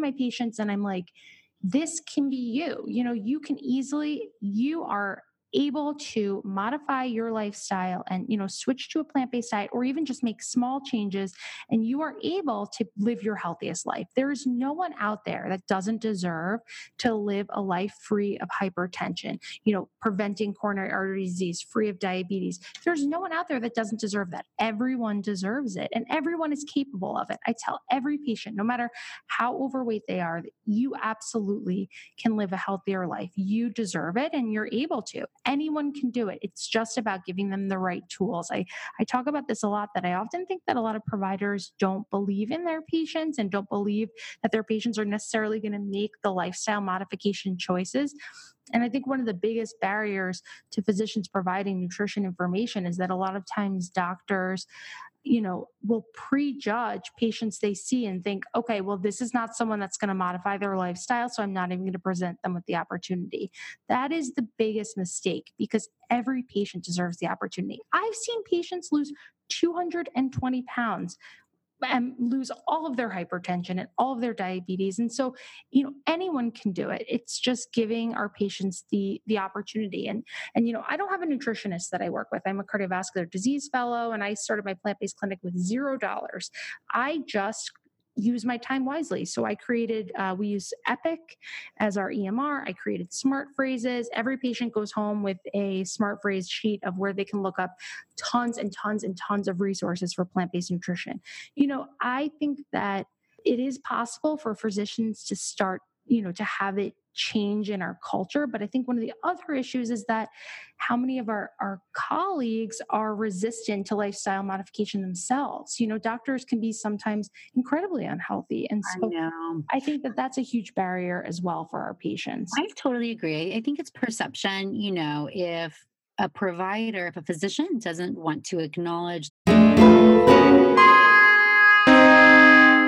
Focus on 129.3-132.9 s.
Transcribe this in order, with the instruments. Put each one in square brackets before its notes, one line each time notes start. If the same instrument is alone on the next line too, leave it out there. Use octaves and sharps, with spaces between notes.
[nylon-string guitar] G#3 A3 D4
A3 F4 A4 B4
B3 C#4 F#4 G#4 A#4 B4
[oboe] G#4 [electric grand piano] C6
[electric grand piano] C4 D#4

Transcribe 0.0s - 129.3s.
my patients and I'm like, this can be you. You know, you can easily, you are able to modify your lifestyle and you know switch to a plant-based diet or even just make small changes and you are able to live your healthiest life. There is no one out there that doesn't deserve to live a life free of hypertension you know preventing coronary artery disease free of diabetes. There's no one out there that doesn't deserve that. Everyone deserves it and everyone is capable of it. I tell every patient no matter how overweight they are that you absolutely can live a healthier life. You deserve it and you're able to anyone can do it. It's just about giving them the right tools. I, I talk about this a lot that I often think that a lot of providers don't believe in their patients and don't believe that their patients are necessarily going to make the lifestyle modification choices And I think one of the biggest barriers to physicians providing nutrition information is that a lot of times doctors you know, will prejudge patients they see and think, okay, well, this is not someone that's going to modify their lifestyle, so I'm not even going to present them with the opportunity. That is the biggest mistake because every patient deserves the opportunity. I've seen patients lose 220 pounds and lose all of their hypertension and all of their diabetes. And so you know anyone can do it. It's just giving our patients the the opportunity. And and you know i don't have a nutritionist that i work with. I'm a cardiovascular disease fellow and i started my plant-based clinic with zero dollars. I just use my time wisely. So I created, uh, we use Epic as our EMR. I created smart phrases. Every patient goes home with a smart phrase sheet of where they can look up tons and tons and tons of resources for plant based nutrition. You know, I think that it is possible for physicians to start, you know, to have it change in our culture. But I think one of the other issues is that how many of our, our colleagues are resistant to lifestyle modification themselves. You know, doctors can be sometimes incredibly unhealthy. And so I, I think that that's a huge barrier as well for our patients. I totally agree. I think it's perception. You know, if a provider, if a physician doesn't want to acknowledge